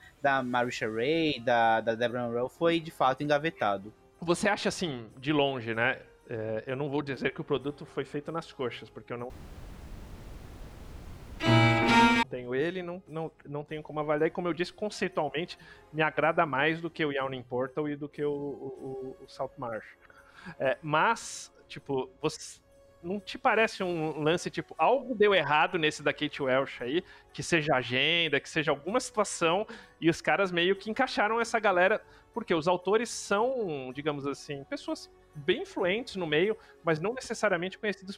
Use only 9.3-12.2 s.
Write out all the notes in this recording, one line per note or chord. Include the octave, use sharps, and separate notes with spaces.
A#2 E4
A#3 B3 A#4